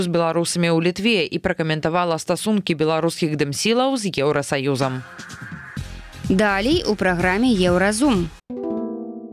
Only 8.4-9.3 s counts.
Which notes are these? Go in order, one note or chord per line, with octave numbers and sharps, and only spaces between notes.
B3
G4
E4
A3
A#3